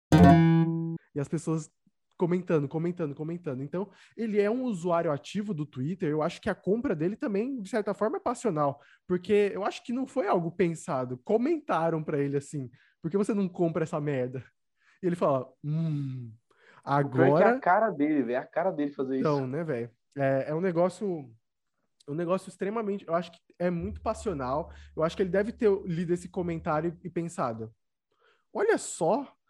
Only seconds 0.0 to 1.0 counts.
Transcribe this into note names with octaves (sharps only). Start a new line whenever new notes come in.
D#3
F2
C#3
E3